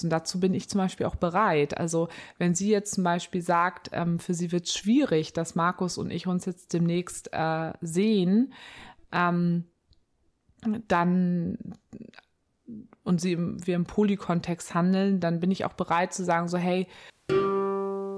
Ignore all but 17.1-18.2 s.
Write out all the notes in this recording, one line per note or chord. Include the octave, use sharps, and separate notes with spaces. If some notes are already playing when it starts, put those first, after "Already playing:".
G3